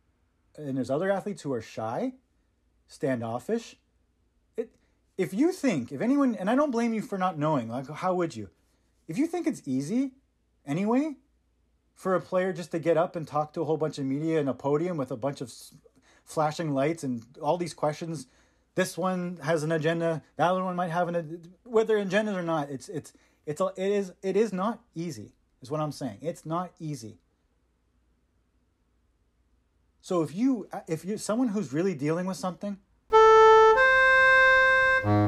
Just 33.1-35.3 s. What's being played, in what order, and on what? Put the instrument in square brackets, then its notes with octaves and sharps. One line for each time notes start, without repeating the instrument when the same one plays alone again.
[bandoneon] A4
C5
G#2